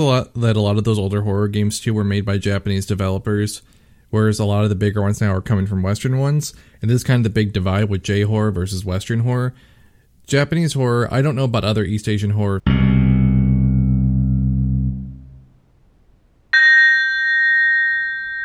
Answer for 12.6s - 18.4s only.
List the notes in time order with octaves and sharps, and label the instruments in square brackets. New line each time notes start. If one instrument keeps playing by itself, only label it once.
[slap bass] C2 B2
[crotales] G6 A#6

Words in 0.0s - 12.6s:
a lot that a lot of those older horror games too were made by Japanese developers, whereas a lot of the bigger ones now are coming from Western ones. And this is kind of the big divide with J horror versus Western horror. Japanese horror, I don't know about other East Asian horror